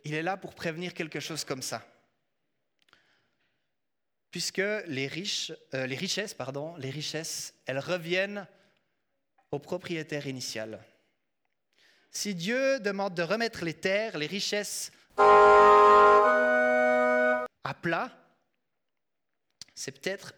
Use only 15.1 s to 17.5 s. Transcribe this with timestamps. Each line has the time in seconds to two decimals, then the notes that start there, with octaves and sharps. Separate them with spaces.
15.19 C4 G#4 A#4 D#5
16.23 B3 D#5 F#5